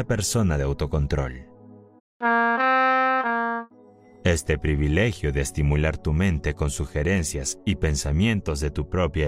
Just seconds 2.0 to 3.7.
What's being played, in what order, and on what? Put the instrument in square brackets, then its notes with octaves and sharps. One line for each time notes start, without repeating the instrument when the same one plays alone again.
[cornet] A#3
C4
A#3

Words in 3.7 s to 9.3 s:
Este privilegio de estimular tu mente con sugerencias y pensamientos de tu propia